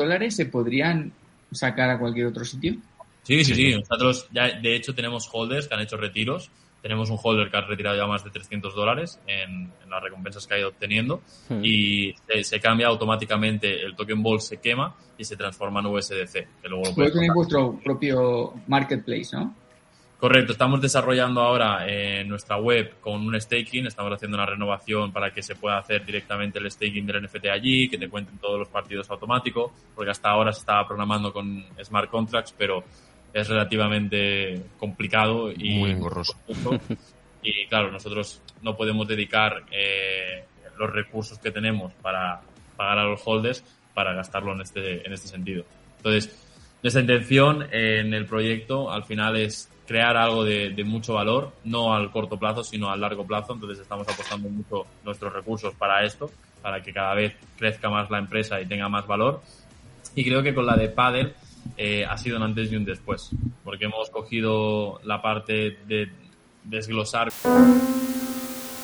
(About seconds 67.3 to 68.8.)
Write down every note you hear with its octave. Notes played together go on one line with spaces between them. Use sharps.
B3
C4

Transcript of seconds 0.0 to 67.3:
dólares se podrían sacar a cualquier otro sitio? Sí, sí, sí. Nosotros ya, de hecho, tenemos holders que han hecho retiros. Tenemos un holder que ha retirado ya más de 300 dólares en, en las recompensas que ha ido obteniendo. Hmm. Y se, se cambia automáticamente, el token ball se quema y se transforma en USDC. Que luego lo tenéis vuestro propio marketplace, ¿no? Correcto, estamos desarrollando ahora eh, nuestra web con un staking, estamos haciendo una renovación para que se pueda hacer directamente el staking del NFT allí, que te cuenten todos los partidos automáticos, porque hasta ahora se estaba programando con smart contracts, pero es relativamente complicado y Muy engorroso. Y claro, nosotros no podemos dedicar eh, los recursos que tenemos para pagar a los holders para gastarlo en este, en este sentido. Entonces, nuestra intención en el proyecto al final es crear algo de, de mucho valor, no al corto plazo, sino al largo plazo. Entonces estamos apostando mucho nuestros recursos para esto, para que cada vez crezca más la empresa y tenga más valor. Y creo que con la de Paddle eh, ha sido un antes y un después, porque hemos cogido la parte de desglosar